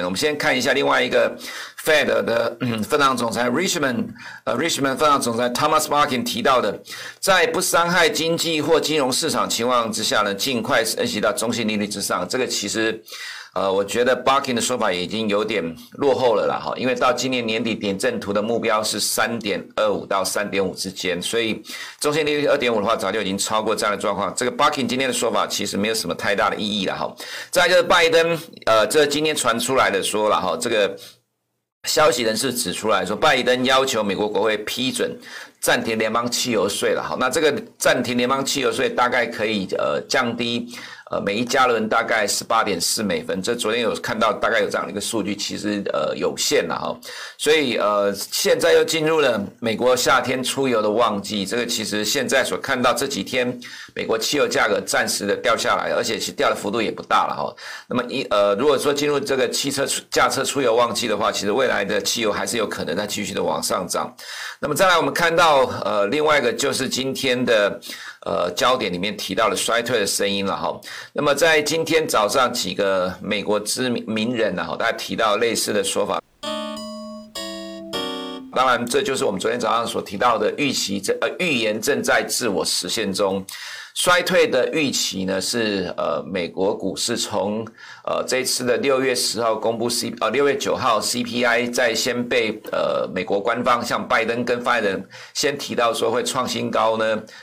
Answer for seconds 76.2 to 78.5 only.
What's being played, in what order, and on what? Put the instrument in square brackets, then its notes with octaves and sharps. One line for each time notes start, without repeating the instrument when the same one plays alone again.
[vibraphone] A3 D#5 C#6 [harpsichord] D4 D#4
[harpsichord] B5
[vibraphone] G3 E4 E5 [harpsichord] C#5 A#5 B5
[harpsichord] F#3 D4 A#4 [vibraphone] C4